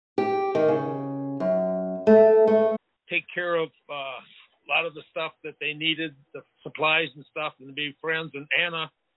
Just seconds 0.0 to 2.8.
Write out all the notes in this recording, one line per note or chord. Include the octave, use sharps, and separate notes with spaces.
G4
D#3
C#3
F#2
A3
A3